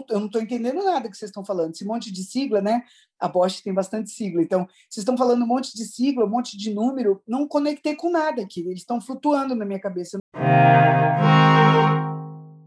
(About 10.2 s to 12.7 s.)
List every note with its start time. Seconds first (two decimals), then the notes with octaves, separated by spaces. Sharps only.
10.37 C3 D#3 A#3
11.16 D#3 G#3 C4 F#4 A#4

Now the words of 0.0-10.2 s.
estou entendendo nada que vocês estão falando. Esse monte de sigla, né? A Bosch tem bastante sigla. Então, vocês estão falando um monte de sigla, um monte de número, não conectei com nada aqui. Eles estão flutuando na minha cabeça. Eu